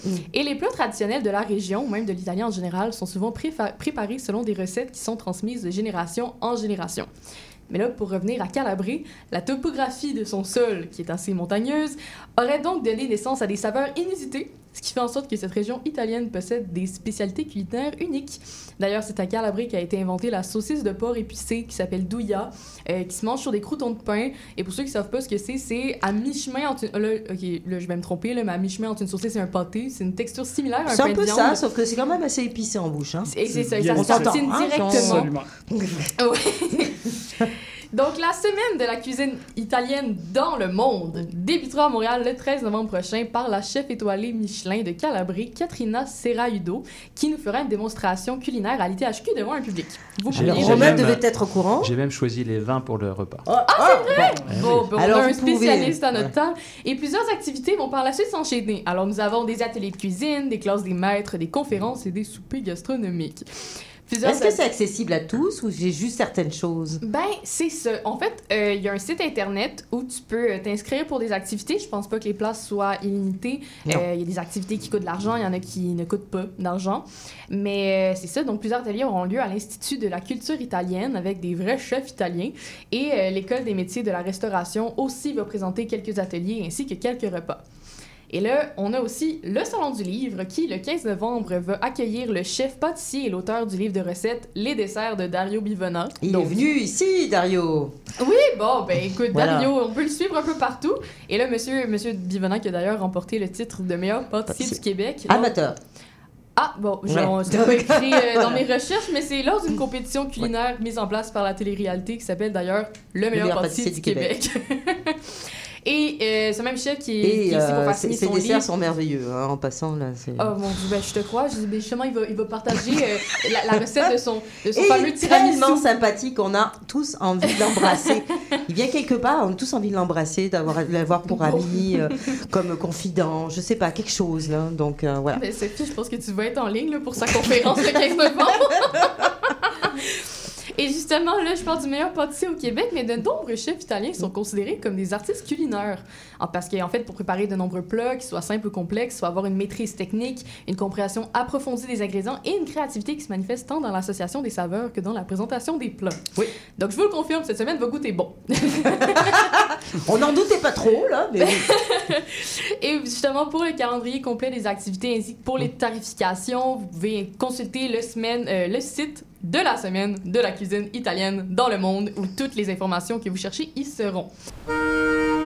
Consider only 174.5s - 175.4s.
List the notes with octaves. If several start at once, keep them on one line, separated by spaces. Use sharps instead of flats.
D#4 A#4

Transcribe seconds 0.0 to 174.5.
Mm. Et les plats traditionnels de la région, ou même de l'italien en général, sont souvent préfa- préparés selon des recettes qui sont transmises de génération en génération. Mais là, pour revenir à Calabrie, la topographie de son sol, qui est assez montagneuse, aurait donc donné naissance à des saveurs inusitées, ce qui fait en sorte que cette région italienne possède des spécialités culinaires uniques. D'ailleurs, c'est à Calabrée qu'a été inventée la saucisse de porc épicée qui s'appelle douilla, euh, qui se mange sur des croutons de pain. Et pour ceux qui savent pas ce que c'est, c'est à mi-chemin entre... une- Là, ok, là, je vais me tromper, là, mais à mi-chemin entre une saucisse et un pâté, c'est une texture similaire à un C'est pain un de peu viande. ça, sauf que c'est quand même assez épicé en bouche. Hein. Et c'est ça, On ça s'obtient hein, directement. Absolument. Donc, la semaine de la cuisine italienne dans le monde débutera à Montréal le 13 novembre prochain par la chef étoilée Michelin de Calabrée, Katrina Serraiudo, qui nous fera une démonstration culinaire à l'ITHQ devant un public. Vous Romain devait être au courant. J'ai même choisi les vins pour le repas. Ah, c'est vrai? Eh Bon, oui. ben, on Alors, a un vous pouvez- spécialiste à notre Ouais. table. Et plusieurs activités vont par la suite s'enchaîner. Alors, nous avons des ateliers de cuisine, des classes des maîtres, des conférences et des soupers gastronomiques. Est-ce que c'est accessible à tous ou j'ai juste certaines choses? Ben, c'est ça. En fait, euh, il y a un site internet où tu peux euh, t'inscrire pour des activités. Je pense pas que les places soient illimitées. Non. Euh, Il y a des activités qui coûtent de l'argent, il y en a qui ne coûtent pas d'argent. Mais euh, c'est ça. Donc, plusieurs ateliers auront lieu à l'Institut de la culture italienne avec des vrais chefs italiens. Et euh, l'École des métiers de la restauration aussi va présenter quelques ateliers ainsi que quelques repas. Et là, on a aussi le Salon du Livre qui, le 15 novembre, va accueillir le chef pâtissier et l'auteur du livre de recettes Les desserts de Dario Bivona. Il Donc, est venu ici, Dario. oui, bon, ben écoute, Voilà. Dario, on peut le suivre un peu partout. Et là, monsieur, monsieur Bivona qui a d'ailleurs remporté le titre de meilleur pâtissier du Québec. Donc- Amateur. Ah, bon, Ouais. genre, c'est écrit euh, dans mes recherches, mais c'est lors d'une compétition culinaire mise en place par la télé-réalité qui s'appelle d'ailleurs Le meilleur, pâtissier, du Québec. Et euh, ce même chef qui est, qui Et est ici pour euh, faire ces signer ces son desserts livre. sont merveilleux, hein, en passant là. c'est- Oh mon dieu, ben, je te crois. Je, ben, justement, il va, il va partager euh, la, la recette de son, de son Et fameux tiramisu. tellement sympathique, on a tous envie de l'embrasser. Il vient quelque part, on a tous envie de l'embrasser, d'avoir de l'avoir pour ami, euh, comme confident, je sais pas, quelque chose là. Donc euh, voilà. Ben, Sophie, je pense que tu vas être en ligne là, pour sa conférence le 15 novembre. Et justement, là, je parle du meilleur pâtissier au Québec, mais de nombreux chefs italiens sont considérés comme des artistes culinaires. Ah, Parce qu'en fait, pour préparer de nombreux plats, qu'ils soient simples ou complexes, il faut avoir une maîtrise technique, une compréhension approfondie des ingrédients et une créativité qui se manifeste tant dans l'association des saveurs que dans la présentation des plats. Oui. Donc, je vous le confirme, cette semaine va goûter bon. On n'en doutait pas trop là, mais. Et justement, pour le calendrier complet des activités ainsi que pour les tarifications, vous pouvez consulter le, semaine, euh, le site de la semaine de la cuisine italienne dans le monde où toutes les informations que vous cherchez y seront.